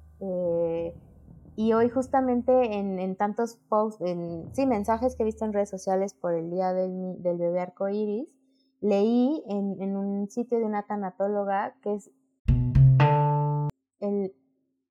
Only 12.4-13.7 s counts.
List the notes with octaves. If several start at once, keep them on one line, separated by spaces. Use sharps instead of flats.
B2
C3
D3